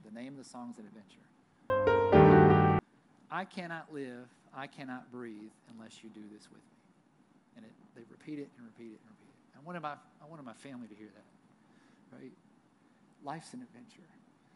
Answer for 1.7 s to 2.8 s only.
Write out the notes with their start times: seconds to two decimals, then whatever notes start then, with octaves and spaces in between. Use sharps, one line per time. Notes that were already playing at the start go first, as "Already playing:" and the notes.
Already playing: G2 C5
1.87 A#4
2.12 G2 D#3 A3 D4 G4
2.31 F#4
2.50 G4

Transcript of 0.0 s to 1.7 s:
The name of the song's an adventure.